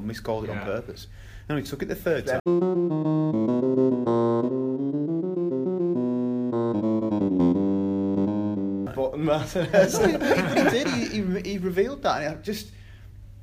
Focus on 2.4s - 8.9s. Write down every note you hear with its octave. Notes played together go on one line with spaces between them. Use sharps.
F3
F#3
F3
D#3
D#3
A2
B2
C3
C3
B2
A#2
B2
C3
C#3
D3
E3
F#3
F3
C3
F#3
F3
B2
A#2
G#2
A2
A2
G#2
G2
F#2
F2
G2
G2
G#2
G2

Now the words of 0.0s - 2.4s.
miscalled it Yeah. on purpose. No, he took it the third time.